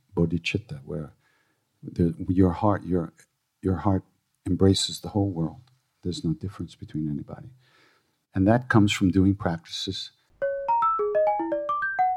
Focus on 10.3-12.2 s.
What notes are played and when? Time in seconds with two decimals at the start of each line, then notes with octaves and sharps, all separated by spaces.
10.42 C#5
10.68 A#5
10.82 E6
10.99 G#4
11.15 D#5
11.27 G#5
11.39 E4
11.52 D5
11.69 D6
11.82 G6
11.99 F#5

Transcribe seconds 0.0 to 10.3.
bodhicitta, where the, your heart, your your heart embraces the whole world. There's no difference between anybody, and that comes from doing practices,